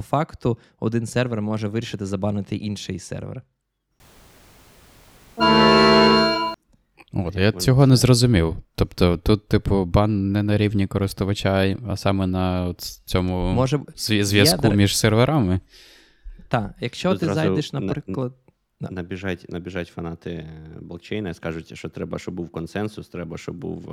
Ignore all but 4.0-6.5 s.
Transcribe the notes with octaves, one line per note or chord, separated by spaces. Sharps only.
D#2 A3 E4 F6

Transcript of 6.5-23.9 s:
От, Я цього не зрозумів. Тобто тут, типу, бан не на рівні користувача, а саме на цьому може, зв'язку є, між серверами. Так, якщо тут ти зайдеш, наприклад. Да. Набіжать набіжать фанати блокчейна і скажуть, що треба, щоб був консенсус, треба, щоб був.